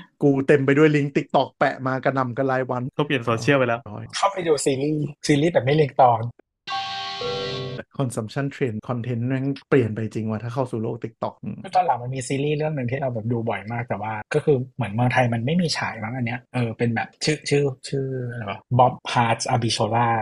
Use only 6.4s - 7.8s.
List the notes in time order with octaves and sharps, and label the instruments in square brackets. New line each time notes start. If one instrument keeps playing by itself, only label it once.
[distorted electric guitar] G4 F5 [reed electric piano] G5 C#6 G6
[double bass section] G1 C3 [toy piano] B4